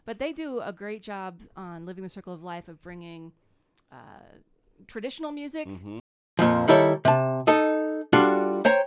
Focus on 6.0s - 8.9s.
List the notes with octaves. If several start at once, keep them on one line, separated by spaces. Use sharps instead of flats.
F2 A#2 F3
D#3 G3 E4 A4 C#5
C3 A5
D#4 A4 D#5
G3 D4 F4 F#4 A4
C5 C#5 G5 A#5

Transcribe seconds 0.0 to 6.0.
But they do a great job on Living the Circle of Life of bringing uh, traditional music Mhm.